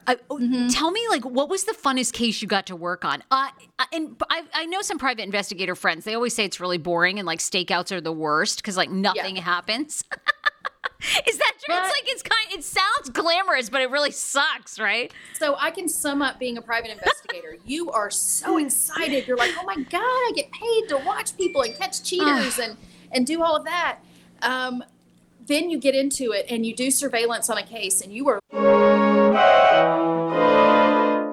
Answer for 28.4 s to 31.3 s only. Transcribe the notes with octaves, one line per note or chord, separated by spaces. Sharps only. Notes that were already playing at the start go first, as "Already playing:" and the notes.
G#3 C#4 A#4 C#5
C5 C#5 D#5 E5 F#5 G5
E3
A3 D4 F4 B4 C5 D#5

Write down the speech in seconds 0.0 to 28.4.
I, oh, Mm-hmm. Tell me, like, what was the funnest case you got to work on? Uh, and I, I know some private investigator friends. They always say it's really boring and like stakeouts are the worst because like nothing Yeah. happens. Is that true? But- it's like it's kind. It sounds glamorous, but it really sucks, right? So I can sum up being a private investigator. you are so excited. You're like, oh my god, I get paid to watch people and catch cheaters and and do all of that. Um, then you get into it and you do surveillance on a case, and you are